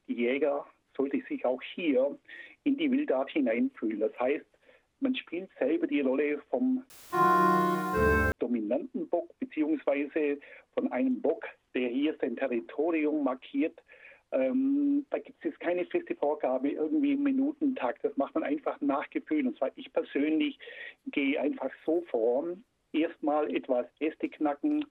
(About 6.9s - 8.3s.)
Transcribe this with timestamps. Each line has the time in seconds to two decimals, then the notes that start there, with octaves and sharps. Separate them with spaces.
7.12 D#3 F#3 F4 F#4
7.93 D2 G2 A4 C5